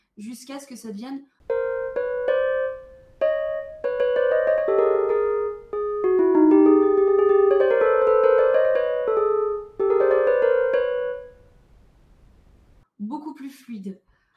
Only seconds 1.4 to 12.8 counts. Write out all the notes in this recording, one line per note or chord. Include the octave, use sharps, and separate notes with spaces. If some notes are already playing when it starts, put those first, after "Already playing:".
A#4 C5
B4 C#5
C5 D5
C#5 D#5
B4 C#5
B4 C#5
C5 D5
C#5 D#5
C#5 D#5
C#5 D#5
G4 A4
G#4 A#4
G#4 A#4
G#4
F#4
E4
D#4
G4
G#4
G4
G4
G#4
G#4
G4
C#5
C5 D5
A#4 C5
A4 B4
C5
A4 B4
A#4 C5
C5 D5
C#5 D#5
C#5 D#5
B4 C#5
A4
G#4
G4 A4
G#4 A#4
C5 D5
C5 D5
B4 C#5
A#4 C5
B4 C#5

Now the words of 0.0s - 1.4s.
jusqu'à ce que ça devienne